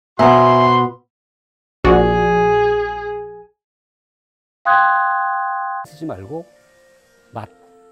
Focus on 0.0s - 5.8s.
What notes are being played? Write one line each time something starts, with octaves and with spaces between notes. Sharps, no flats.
B2 B3 F#4 C5 E5 G#5 A#5 C6
A#1 F#4 G#4 D5
F5 G5 C6 D#6 F#6 G#6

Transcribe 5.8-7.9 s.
쓰지 말고 맛,